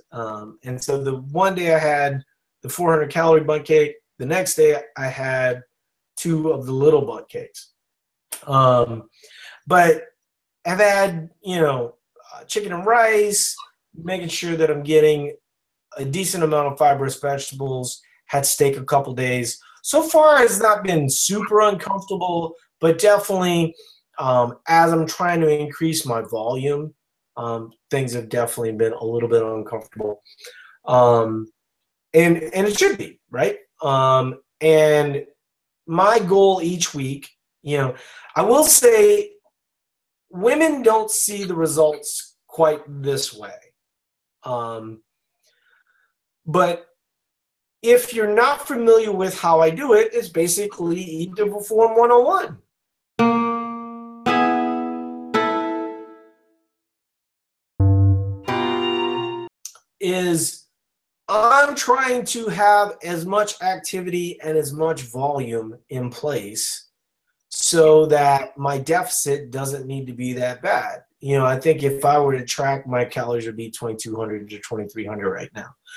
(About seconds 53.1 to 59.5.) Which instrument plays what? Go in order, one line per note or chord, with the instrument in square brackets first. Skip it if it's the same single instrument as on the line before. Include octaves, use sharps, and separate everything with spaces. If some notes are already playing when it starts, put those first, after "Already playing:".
[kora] A#3
B3 E4 G#4 E5
E4 A4 B4
[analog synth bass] G2
[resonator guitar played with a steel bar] B2 G4 [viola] F4 A#5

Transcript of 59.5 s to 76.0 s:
Is I'm trying to have as much activity and as much volume in place so that my deficit doesn't need to be that bad. You know, I think if I were to track my calories would be 2200 to 2300 right now.